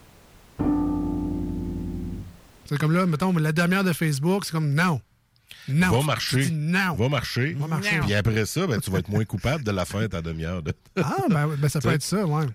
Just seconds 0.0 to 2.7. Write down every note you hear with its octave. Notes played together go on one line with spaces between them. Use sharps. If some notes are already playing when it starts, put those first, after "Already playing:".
G1 F2 D4